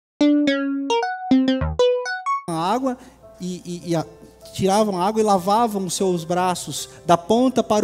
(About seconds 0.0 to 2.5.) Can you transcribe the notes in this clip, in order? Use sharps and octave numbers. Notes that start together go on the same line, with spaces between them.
D4
C#4
A#4
F#5
C4
C4
D#2
B4
F#5
C#6